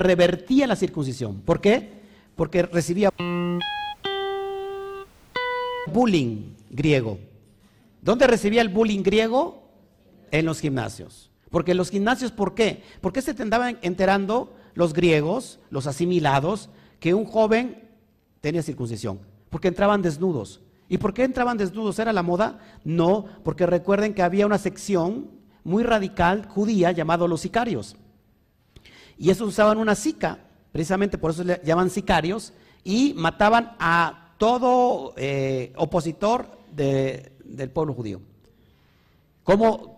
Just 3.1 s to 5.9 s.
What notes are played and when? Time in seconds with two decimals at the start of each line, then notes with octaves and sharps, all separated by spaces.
3.20 F3
3.61 G#5
4.05 G4
5.36 B4